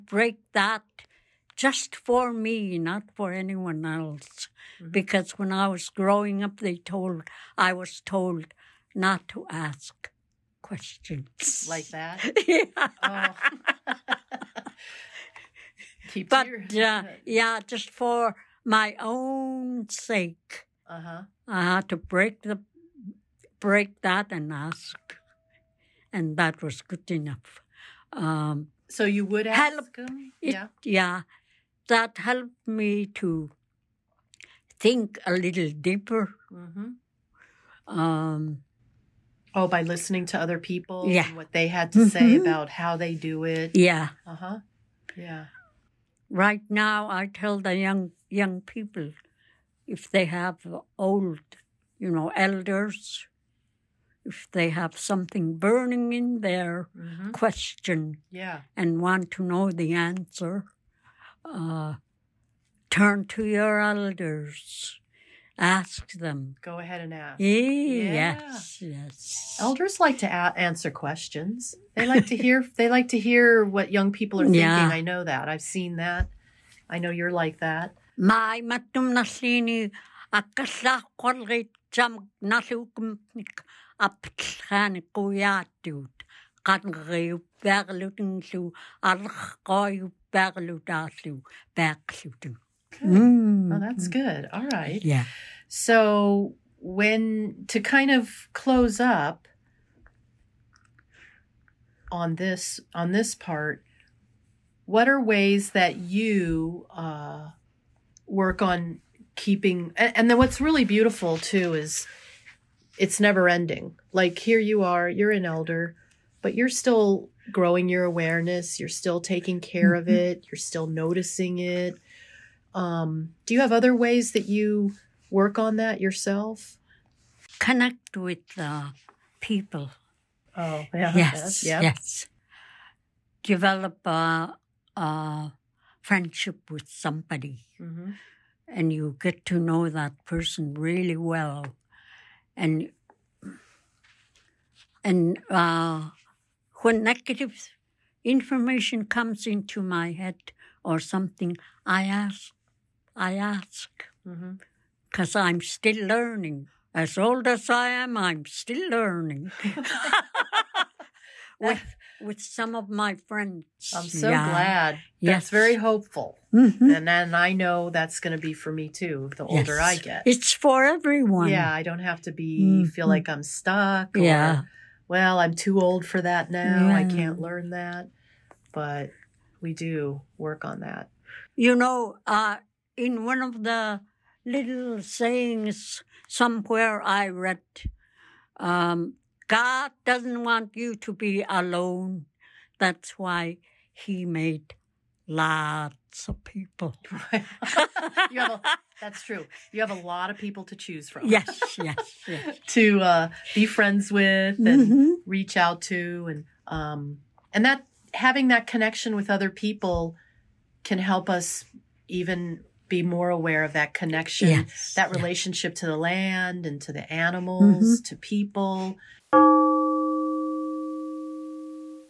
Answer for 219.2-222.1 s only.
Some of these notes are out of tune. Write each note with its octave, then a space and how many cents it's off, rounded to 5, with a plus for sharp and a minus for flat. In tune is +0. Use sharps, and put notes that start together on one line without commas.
D#4 +0 C5 +0 D6 -35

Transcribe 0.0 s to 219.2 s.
break that just for me, not for anyone else. Mhm. Because when I was growing up, they told, I was told not to ask questions. Like that. yeah. Oh. Keep But, uh, yeah, just for my own sake, uh huh. I had to break the, break that and ask. And that was good enough. Um, So you would Help. ask them? It- yeah. yeah, that helped me to think a little deeper. hmm Um, Oh, by listening to other people Yeah. and what they had to say Mhm. about how they do it. yeah, Uh huh. Yeah. right now I tell the young young people if they have old, you know, elders, if they have something burning in their hmm question Yeah. and want to know the answer, uh, turn to your elders, ask them. Go ahead and ask. Yes, yes. Elders like to a- answer questions. They like to hear. they like to hear what young people are thinking. Yeah. I know that. I've seen that. I know you're like that. Mai matum naslini akasa kolgit jam kuyatut kan riu berlutin lu alkoyu berlutasu berlutin. Mm. Oh, that's good. All right. Yeah. So when to kind of close up on this on this part, what are ways that you uh, work on keeping? And, and then what's really beautiful too is it's never ending. Like here you are, you're an elder, but you're still growing your awareness. You're still taking care of it. You're still noticing it. Um, do you have other ways that you work on that yourself? Connect with uh, people. Oh, yeah. Yes, Yeah. yes. Develop a, a friendship with somebody. hmm and you get to know that person really well and and uh, when negative information comes into my head or something i ask i ask because i'm still learning as old as i am i'm still learning with with some of my friends I'm so Yeah. glad. That's Yes. very hopeful. Mhm. And then I know that's going to be for me too, the older Yes. I get. it's for everyone Yeah, I don't have to be Mhm. feel like I'm stuck. Or, Yeah. Well, I'm too old for that now. I can't learn that. But we do work on that. You know, uh, in one of the little sayings somewhere I read, um, God doesn't want you to be alone. That's why He made lots of people. you have a, that's true. You have a lot of people to choose from. yes, yes, yes. To uh, be friends with and Mhm. reach out to and um and that having that connection with other people can help us even be more aware of that connection Yes, that relationship to the land and to the animals to people